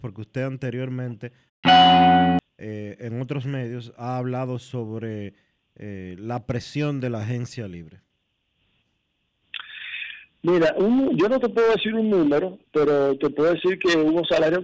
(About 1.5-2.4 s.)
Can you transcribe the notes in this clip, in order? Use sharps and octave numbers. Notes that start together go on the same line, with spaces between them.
F2 C#4 F#5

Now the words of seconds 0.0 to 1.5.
Porque usted anteriormente